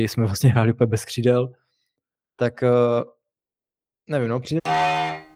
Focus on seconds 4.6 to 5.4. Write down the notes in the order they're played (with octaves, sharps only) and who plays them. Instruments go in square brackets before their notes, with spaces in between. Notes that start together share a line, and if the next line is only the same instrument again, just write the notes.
[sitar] D#2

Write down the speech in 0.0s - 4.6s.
jsme vlastně hráli úplně bez křídel tak uh, nevím, no, přijde